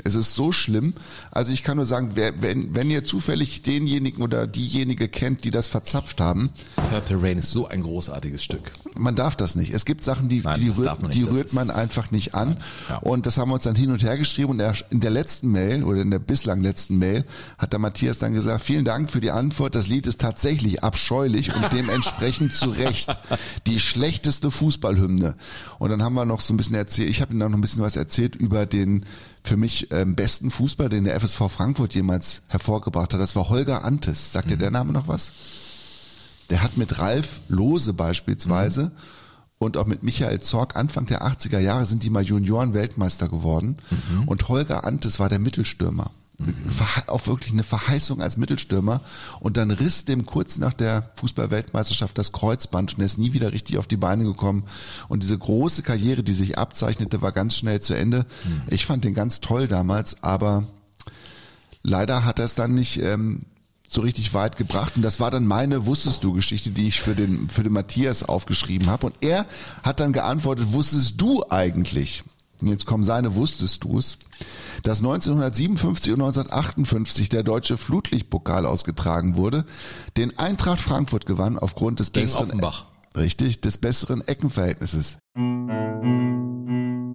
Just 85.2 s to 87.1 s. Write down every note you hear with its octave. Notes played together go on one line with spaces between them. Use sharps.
B2
A2
B2
B2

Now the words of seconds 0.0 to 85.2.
Es ist so schlimm. Also ich kann nur sagen, wer, wenn, wenn ihr zufällig denjenigen oder diejenige kennt, die das verzapft haben. Purple Rain ist so ein großartiges Stück. Man darf das nicht. Es gibt Sachen, die, Nein, die, rührt, nicht. die rührt man einfach nicht an. Ja. Und das haben wir uns dann hin und her geschrieben und er, in der letzten Mail oder in der bislang letzten Mail hat der Matthias dann gesagt, vielen Dank für die Antwort. Das Lied ist tatsächlich abscheulich und dementsprechend zu Recht die schlechteste Fußballhymne. Und dann haben wir noch so ein bisschen erzählt, ich habe ihm dann noch ein bisschen was erzählt über den für mich ähm, besten Fußball, den der FSV Frankfurt jemals hervorgebracht hat. Das war Holger Antes. Sagt dir der Name noch was? Der hat mit Ralf Lose beispielsweise und auch mit Michael Zorg Anfang der 80er Jahre sind die mal Junioren-Weltmeister geworden. Und Holger Antes war der Mittelstürmer. Verhe- Auch wirklich eine Verheißung als Mittelstürmer. Und dann riss dem kurz nach der Fußball-Weltmeisterschaft das Kreuzband und er ist nie wieder richtig auf die Beine gekommen. Und diese große Karriere, die sich abzeichnete, war ganz schnell zu Ende. Ich fand den ganz toll damals, aber leider hat er es dann nicht ähm, so richtig weit gebracht. Und das war dann meine Wusstest du Geschichte, die ich für den, für den Matthias aufgeschrieben habe. Und er hat dann geantwortet, wusstest du eigentlich? Und jetzt kommen seine Wusstest du's, dass 1957 und 1958 der deutsche Flutlichtpokal ausgetragen wurde, den Eintracht Frankfurt gewann aufgrund des Gegen besseren Offenbach. Richtig, des besseren Eckenverhältnisses.